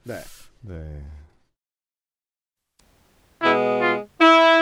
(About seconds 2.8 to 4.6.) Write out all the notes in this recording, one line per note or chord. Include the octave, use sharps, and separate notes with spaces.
B2 G#3 B3 E4
F4
E4